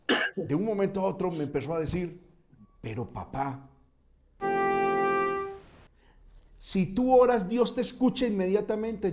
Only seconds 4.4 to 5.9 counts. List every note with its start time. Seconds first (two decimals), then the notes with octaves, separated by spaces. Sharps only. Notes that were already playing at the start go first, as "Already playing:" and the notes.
Already playing: E2 C3 F3 A3 G4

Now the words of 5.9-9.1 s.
si tú oras, Dios te escucha inmediatamente.